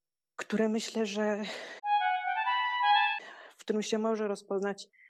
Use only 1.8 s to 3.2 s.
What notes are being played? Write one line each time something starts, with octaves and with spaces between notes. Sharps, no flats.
G#5
F#5
G5
A5
B5
G#5
A5